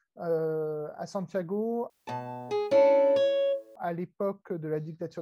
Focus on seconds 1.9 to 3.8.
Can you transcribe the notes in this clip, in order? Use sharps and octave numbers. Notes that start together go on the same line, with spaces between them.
B2 A5
G#4
C#4 D4 E4 A4
C#5